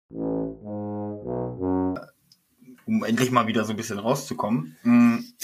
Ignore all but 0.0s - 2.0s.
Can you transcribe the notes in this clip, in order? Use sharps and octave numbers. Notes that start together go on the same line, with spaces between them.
A1
G#2
B1
F#2